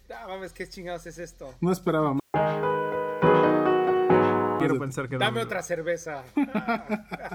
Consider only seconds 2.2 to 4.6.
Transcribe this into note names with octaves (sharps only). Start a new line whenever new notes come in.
D#3 G#3 D#4 G#4
B4
B4
D#3 F#3 B3 G#4 B4
D#4 D#5
F#4 F#5
F#4 F#5
G#2 F#3 B3 G#4 G#5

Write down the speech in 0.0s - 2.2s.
ah, mames, ¿qué chingados es esto? No esperaba más.